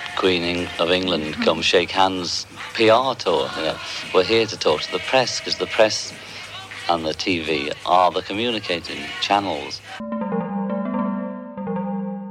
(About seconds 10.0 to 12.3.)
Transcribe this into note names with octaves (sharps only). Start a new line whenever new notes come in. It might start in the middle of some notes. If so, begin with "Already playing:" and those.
Already playing: A3
A3
G3
F3
G3
A3
B3
G3
A3
G3
F3
G3